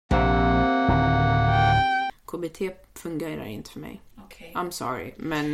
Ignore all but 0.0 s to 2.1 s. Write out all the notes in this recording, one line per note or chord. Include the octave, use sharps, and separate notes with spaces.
A#1 C3 A#3 F#5
D1 D#3
G5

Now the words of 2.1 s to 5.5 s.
KBT fungerar inte för mig. Okej. I'm sorry, men...